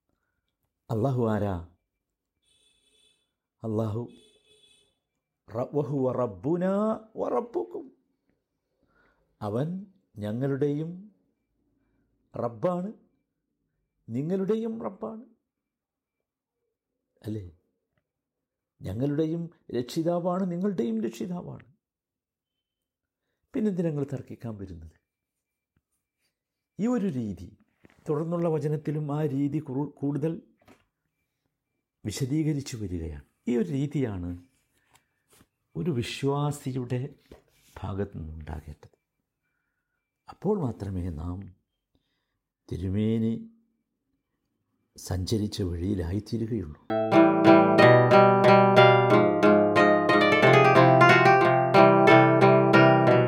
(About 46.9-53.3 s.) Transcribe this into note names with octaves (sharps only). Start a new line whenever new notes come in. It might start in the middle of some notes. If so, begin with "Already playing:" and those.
Already playing: A2 E5
A2 E3 G3
A2 E3 G3
B2 G3 D#5
B2 G3
B2 G3
B2 G3 F5
G#2 F3
G#2 F3
G#2 F3 D#5
G#2 F3 D#5
D5
A4
C3 F3 A4
G#4
G4
C3 F3 E4
F4
C3 F3 F#4
G4
C3 F3
C3 E3 G3
C3 E3 G3 A4
C3 E3 G3
C3 E3 G3 A#4
B2 F#3